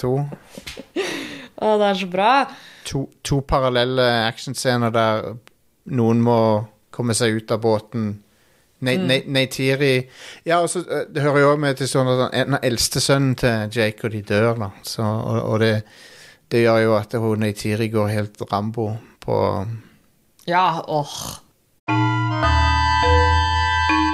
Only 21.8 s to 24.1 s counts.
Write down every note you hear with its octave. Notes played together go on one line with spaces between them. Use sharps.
A#2 D#4 F5 A5 B5
D#4 C6
D#2 A5 B5 D#6 G6
E2 B4
D#4 C#6 G#6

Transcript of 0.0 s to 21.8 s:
2. Å, det er så bra. To, to parallelle actionscener der noen må komme seg ut av båten. Ne- Ne- Neytiri Ja, og så eh, Det hører jo også med til sånn at En den eldste sønnen til Jake og de dør, da. Så, og, og det, det gjør jo at hun Neytiri går helt Rambo på Ja, åh.